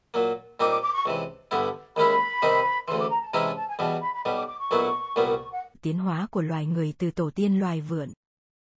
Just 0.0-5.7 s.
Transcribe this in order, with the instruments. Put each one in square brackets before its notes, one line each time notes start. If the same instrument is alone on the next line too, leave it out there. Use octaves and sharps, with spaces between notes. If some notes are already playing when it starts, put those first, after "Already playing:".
[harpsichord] A#2 F#3 A#3
[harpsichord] A#2 G3 C4 D#4 [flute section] D6
[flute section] D6
D6
C#6
[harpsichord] C#2 C3 E3
G2 D3 G3 B3 E4
[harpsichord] D#2 D#3 G#3 C#4 E4 [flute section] B5
[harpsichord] C3 D#3 G3 C4 D#4
[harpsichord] D2 C#3 E3 [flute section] C6
[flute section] D6
A#5
A5
[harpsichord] C3 E3 G#3 C#4 E4 [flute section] A#5
[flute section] A5
A5
G#5
[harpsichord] E2 B2 G3 [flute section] A5
[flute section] B5
B5
[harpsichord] B1 B2 G3 [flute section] B5
[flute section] D6
D6
C#6
[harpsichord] B1 A#2 F#3 B3 E4
C2 A#2 G3 B3
[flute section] F#5